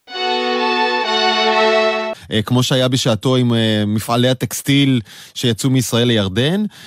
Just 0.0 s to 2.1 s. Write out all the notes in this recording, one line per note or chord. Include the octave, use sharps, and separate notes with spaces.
B3 F#4 A4 F#5
A5
A3 F#4 A4 F#5
E5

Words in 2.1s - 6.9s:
אה, כמו שהיה בשעתו עם אה, מפעלי הטקסטיל שיצאו מישראל לירדן?